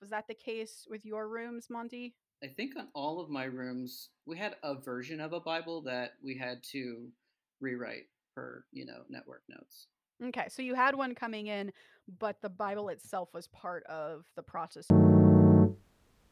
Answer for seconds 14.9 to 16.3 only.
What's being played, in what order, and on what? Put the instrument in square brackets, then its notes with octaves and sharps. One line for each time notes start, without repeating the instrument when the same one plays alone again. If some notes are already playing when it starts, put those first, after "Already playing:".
Already playing: [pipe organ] G2 D#3 F#3 A3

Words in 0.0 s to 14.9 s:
Was that the case with your rooms, Monty? I think on all of my rooms, we had a version of a Bible that we had to rewrite per, you know, network notes. Okay, so you had one coming in, but the Bible itself was part of the process